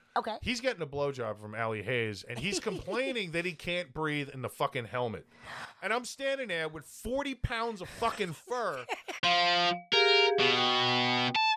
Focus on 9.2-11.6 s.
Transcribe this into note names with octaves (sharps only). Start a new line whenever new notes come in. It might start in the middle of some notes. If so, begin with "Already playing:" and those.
F3 F5
G4 G#4 A#4 F5
B2
G5
A5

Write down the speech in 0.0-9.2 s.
Okay. He's getting a blowjob from Allie Haze, and he's complaining that he can't breathe in the fucking helmet. And I'm standing there with 40 pounds of fucking fur,